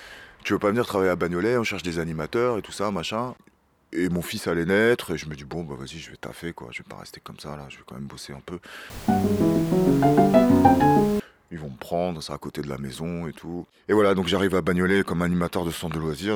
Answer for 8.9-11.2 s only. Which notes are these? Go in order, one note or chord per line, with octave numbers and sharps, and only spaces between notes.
G2 F#5
G#3
E3
E3
F#3
C#3
D3 F5
G3 F5
B3 E5
F#2
F2 G5
D3 G#5
G#3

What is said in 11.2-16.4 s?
Ils vont me prendre, c'est à côté de la maison et tout. Et voilà, donc j'arrive à Bagnolet comme animateur de centre de loisirs.